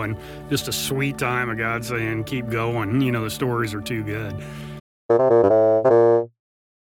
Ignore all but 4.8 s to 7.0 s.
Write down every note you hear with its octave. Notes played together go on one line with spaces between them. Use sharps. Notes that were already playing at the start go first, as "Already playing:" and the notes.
A#2
C3
A#2
G2
A2
C3
A#2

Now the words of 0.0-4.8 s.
and just a sweet time of God saying keep going you know the stories are too good